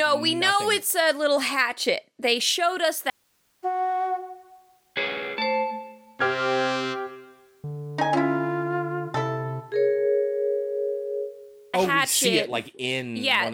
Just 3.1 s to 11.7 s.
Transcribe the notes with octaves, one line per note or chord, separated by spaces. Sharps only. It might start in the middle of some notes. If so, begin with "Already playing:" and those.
F#4
G#4 B4 C#5
A3 C5 A5
C3 C4 G4 F6 G#6
D3
D#4 G#5
C#4 E4 F4
C3 E4 A4
G#4 A#4 C#5